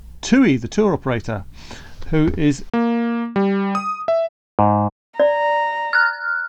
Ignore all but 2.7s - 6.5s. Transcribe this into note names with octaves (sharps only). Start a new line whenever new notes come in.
A#3
G3
D#6
E5
G#2
D5 A#5
F6 F#6